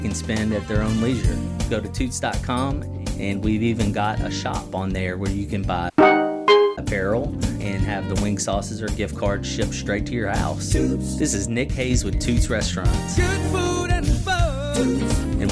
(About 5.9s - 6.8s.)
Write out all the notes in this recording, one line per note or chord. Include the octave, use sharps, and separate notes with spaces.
D#4 G4 F#5
G#4 C6